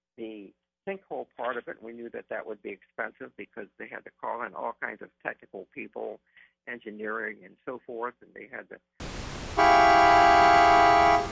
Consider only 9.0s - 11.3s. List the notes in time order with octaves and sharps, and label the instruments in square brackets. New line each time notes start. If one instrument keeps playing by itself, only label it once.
[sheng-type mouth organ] E4 G4 G#4 F5 B5 C#6